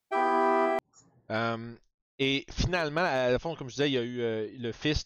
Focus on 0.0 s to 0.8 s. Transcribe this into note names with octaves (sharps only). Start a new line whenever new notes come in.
B3 E4 G4 E5 G5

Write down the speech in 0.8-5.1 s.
Euh, et finalement, à la fin, comme je disais, il y a eu euh, le fils